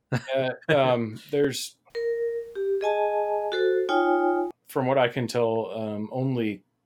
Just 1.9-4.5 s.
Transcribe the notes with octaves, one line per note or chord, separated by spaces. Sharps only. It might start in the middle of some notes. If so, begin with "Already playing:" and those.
A#4
G4
G#4 D#5 G#5 A5
F#4 A4 C5
D#4 F4 C#5 G5 G#5